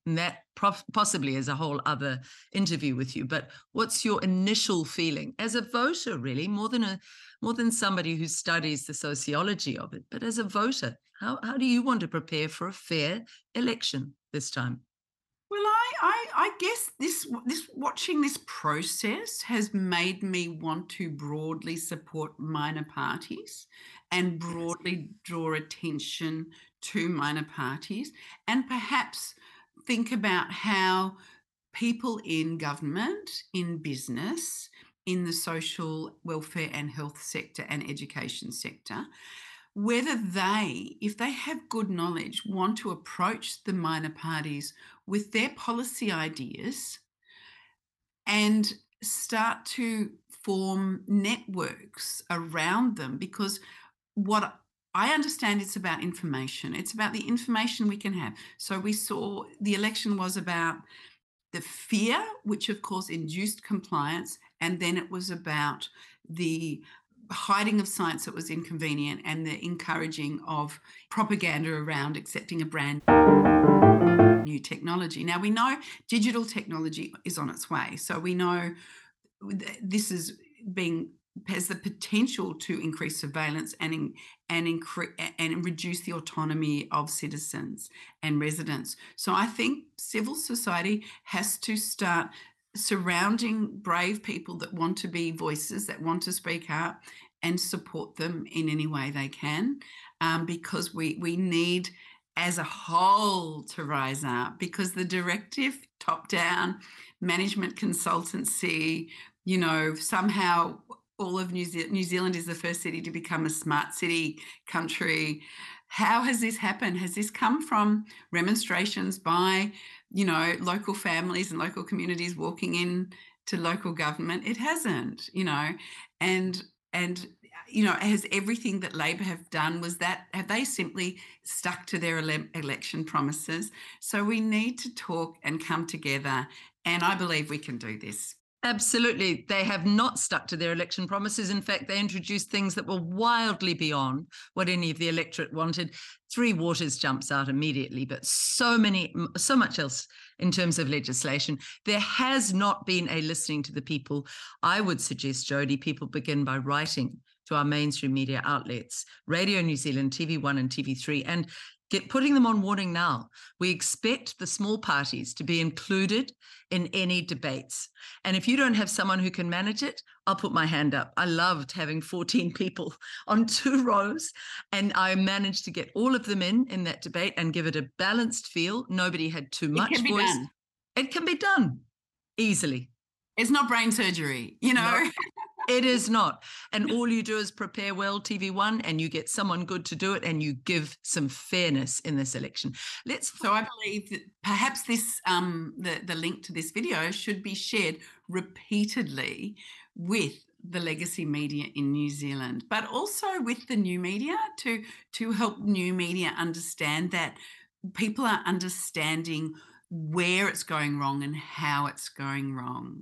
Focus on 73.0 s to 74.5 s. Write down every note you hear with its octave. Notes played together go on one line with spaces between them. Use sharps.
D#2 A#4
D3 G3
D#2
D3 G3
A2 G4
F3
F4
A2 F4